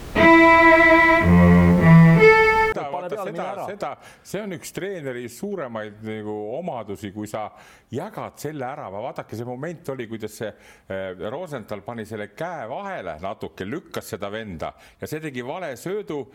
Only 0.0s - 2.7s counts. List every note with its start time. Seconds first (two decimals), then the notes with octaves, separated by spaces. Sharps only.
0.17 E4
1.26 F2
1.82 E3
2.20 A4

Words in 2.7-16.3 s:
seda, pane peale, mine seda, ära. seda, see on üks treeneri suuremaid nagu omadusi, kui sa jagad selle ära, vaadake, see moment oli, kuidas see äh, Rosenthal pani selle käe vahele natuke, lükkas seda venda ja see tegi vale söödu.